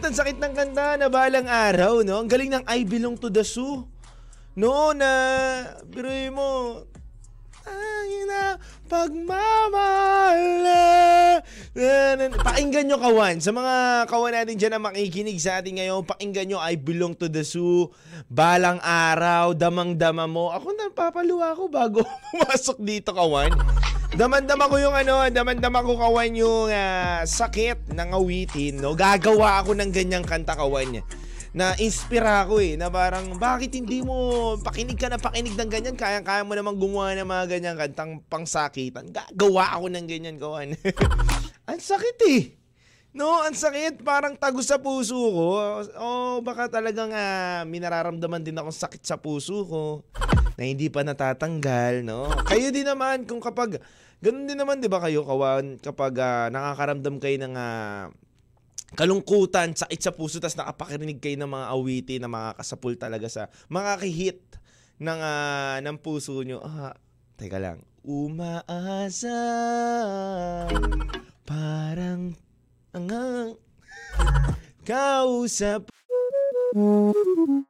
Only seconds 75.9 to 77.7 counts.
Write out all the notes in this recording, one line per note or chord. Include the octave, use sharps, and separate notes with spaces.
B4
C#5
B4
G#3
G#4
F#4
E4
C#4